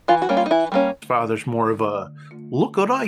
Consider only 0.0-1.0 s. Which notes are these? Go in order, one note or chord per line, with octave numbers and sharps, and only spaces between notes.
E3 F4
F#4
G3 A#3 C#4
F4
D#4
E3 E4
G3 A#3 C#4